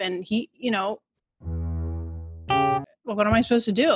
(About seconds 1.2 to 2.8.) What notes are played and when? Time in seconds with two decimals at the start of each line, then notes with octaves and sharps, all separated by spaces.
1.42 E2
2.50 C#3 G4